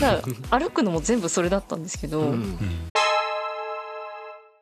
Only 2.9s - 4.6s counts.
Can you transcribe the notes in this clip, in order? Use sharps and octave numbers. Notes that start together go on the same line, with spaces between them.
A4 D#5 G#5 C6 E6